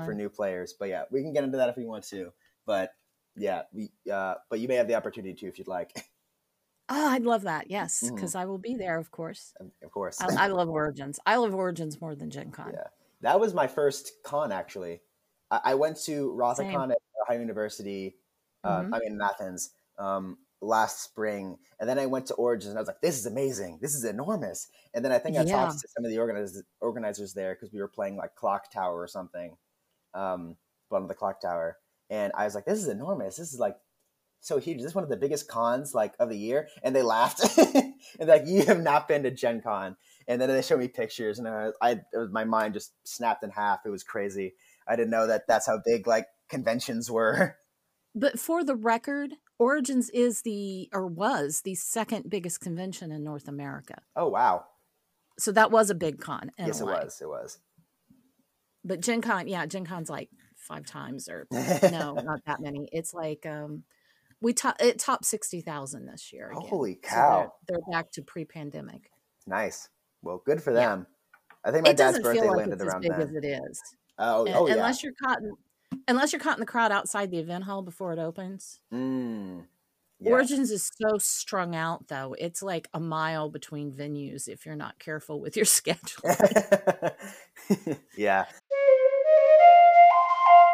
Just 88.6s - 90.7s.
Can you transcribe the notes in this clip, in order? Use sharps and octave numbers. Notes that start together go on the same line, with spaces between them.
C#5
C5
C#5
D#5
C#5
D#5
F5
F5
C6
C6
F5